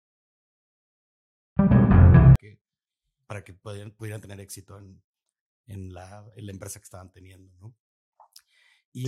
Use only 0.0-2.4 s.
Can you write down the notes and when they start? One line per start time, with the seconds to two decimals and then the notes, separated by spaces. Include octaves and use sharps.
1.59 G3
1.71 B2 G3 G#3 A#3
1.90 F1 F2 G#2
2.14 C2 C3 E3